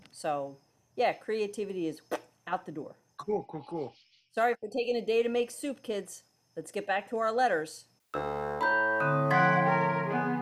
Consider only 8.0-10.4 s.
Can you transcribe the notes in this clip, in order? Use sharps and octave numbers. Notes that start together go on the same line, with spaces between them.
D2 E6
A2 A#5 B5 G6
D3 C4 D#6
F3 F#5 G5 C6 G#6 B6
A#4
B3 G#4